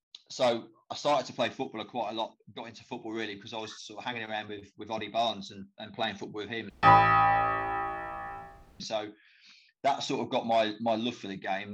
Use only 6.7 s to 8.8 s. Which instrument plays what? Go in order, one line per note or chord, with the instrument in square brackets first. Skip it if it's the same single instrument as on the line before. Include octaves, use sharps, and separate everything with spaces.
[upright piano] A1 B5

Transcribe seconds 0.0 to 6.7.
so I started to play football quite a lot. Got into football really because I was sort of hanging around with with Ollie Barnes and, and playing football with him.